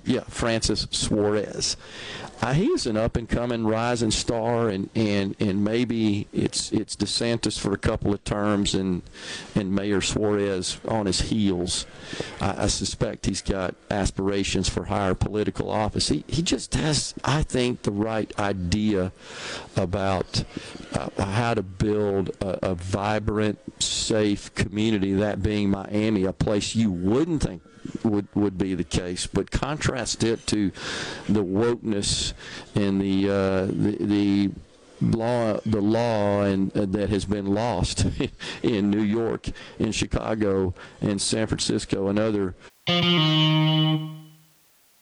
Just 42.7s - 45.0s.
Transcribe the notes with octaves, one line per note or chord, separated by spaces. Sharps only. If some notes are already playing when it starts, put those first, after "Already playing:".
F3
F3
D#3